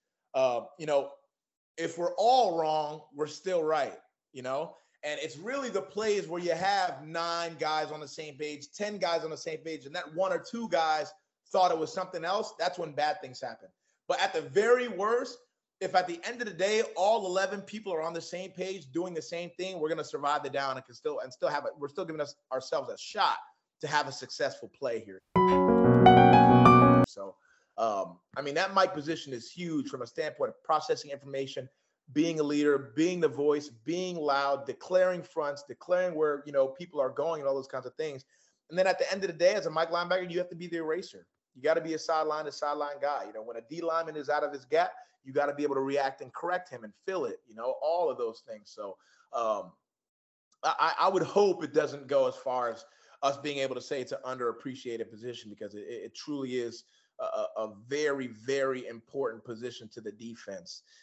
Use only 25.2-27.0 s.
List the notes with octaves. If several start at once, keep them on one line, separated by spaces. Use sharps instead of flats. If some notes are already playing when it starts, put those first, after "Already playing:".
F#3 B5
C#4
A#3
B2
F#3
F#5
C#4 G5
A#3 G#5
B2
F#3 D6
C#4